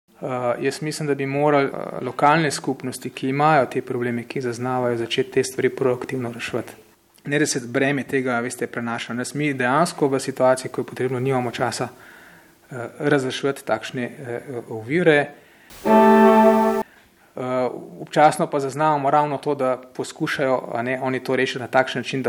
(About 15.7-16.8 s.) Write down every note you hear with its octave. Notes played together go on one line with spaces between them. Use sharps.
A3 G4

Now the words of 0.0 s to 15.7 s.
Uh, jaz mislim, da bi morali uh, lokalne skupnosti, ki imajo te probleme, ki zaznavajo, začeti te stvari proaktivno reševati. Ne da se breme tega, veste, prenaša. Nas mi dejansko v situaciji, ko je potrebno, nimamo časa Eh, razrešiti takšne eh, ovire.